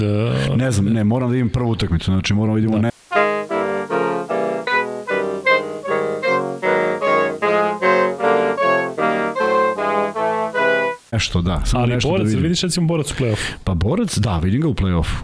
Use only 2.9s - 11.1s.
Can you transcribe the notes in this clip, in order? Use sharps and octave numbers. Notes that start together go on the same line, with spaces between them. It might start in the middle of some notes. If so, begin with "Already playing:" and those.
G#2 D#3 G#3 F4
G2 D3 G3 A#3 E4
C#3 F3 A3 A#4
C#3 E3 G3 A#3
B2 G#3 B4
F#2 D#3 G3 B4
G2 D#3 G#3 C5
G#2 D#3 G3 C#5
C#3 F#3 A#3 C5
G#2 D#3 F#3 A#3 B4
F#2 D#3 G#3 C#5
A2 F3 G#3
F#2 C#3 F#3 A#3 C5
F#2 D3 G3 A#3
C3 F3 A3 C#5
F#2 D#3 G3 A#3
A2 F#3 A3 C5
G2 E3 G#3
A2 E3 A3
C3 E3 G#3 B4